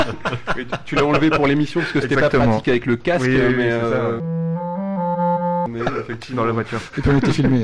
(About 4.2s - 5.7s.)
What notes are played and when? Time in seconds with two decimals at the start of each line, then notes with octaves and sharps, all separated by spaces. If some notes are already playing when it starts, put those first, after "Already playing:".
Already playing: E3
4.56 F3
4.77 G3
4.97 F3
5.16 F3
5.38 F3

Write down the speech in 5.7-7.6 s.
mais, effectivement. Dans la voiture. Et puis on était filmé.